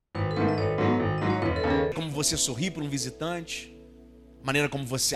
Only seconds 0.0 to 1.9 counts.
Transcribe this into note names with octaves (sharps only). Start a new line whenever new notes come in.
G#1 B4
A4
G#2 D#3 A3 B4
D#5
G#1 C#5
G#2 F#3 B3
G#1
G#2 F#3 D#5
C#5
E1 B4
A4
D#2 C#3
G#4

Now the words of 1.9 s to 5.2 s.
como você sorri para um visitante, a maneira como você